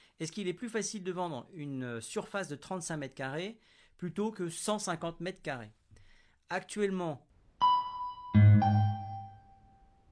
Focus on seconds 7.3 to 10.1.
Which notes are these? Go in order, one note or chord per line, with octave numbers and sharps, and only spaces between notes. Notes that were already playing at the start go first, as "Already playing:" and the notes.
B5
G#2
G5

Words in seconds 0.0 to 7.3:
Est-ce qu'il est plus facile de vendre une surface de 35 mètres carrés plutôt que 150 mètres carrés? Actuellement,